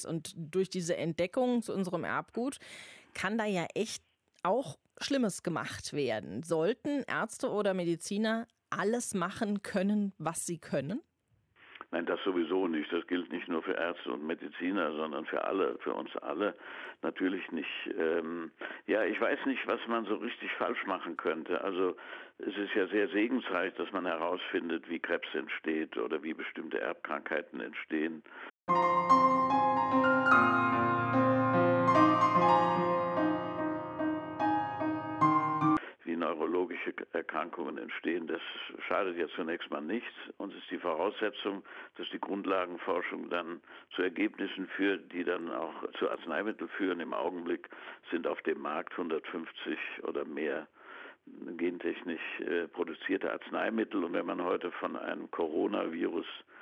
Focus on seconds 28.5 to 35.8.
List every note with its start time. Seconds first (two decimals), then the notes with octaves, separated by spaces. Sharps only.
28.68 F3 C6
28.75 A#5
28.82 C6
29.09 C4 C6
29.50 C4 G#5
29.77 A#5
29.91 C4
30.04 F6
30.26 F6
30.31 A#2 D#6
30.72 A#2
31.13 C4
31.53 F3
31.88 C6
31.95 D#4 D6
32.21 C6
32.35 F3
32.41 G#5
32.48 A#5
32.76 F3
33.17 D#4
33.58 D#4
33.99 D#4
34.40 D#4 G#5
34.80 D#4
35.21 D#3 C6
35.61 D#3 D6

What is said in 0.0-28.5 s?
Und durch diese Entdeckung zu unserem Erbgut kann da ja echt auch Schlimmes gemacht werden. Sollten Ärzte oder Mediziner alles machen können, was sie können? Nein, das sowieso nicht. Das gilt nicht nur für Ärzte und Mediziner, sondern für alle, für uns alle. Natürlich nicht. Ähm, ja, ich weiß nicht, was man so richtig falsch machen könnte. Also es ist ja sehr segensreich, dass man herausfindet, wie Krebs entsteht oder wie bestimmte Erbkrankheiten entstehen,